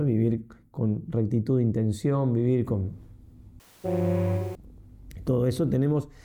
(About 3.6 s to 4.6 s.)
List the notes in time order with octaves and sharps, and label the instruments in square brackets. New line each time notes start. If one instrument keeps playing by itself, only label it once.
[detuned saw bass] G2 [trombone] F3 [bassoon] F#3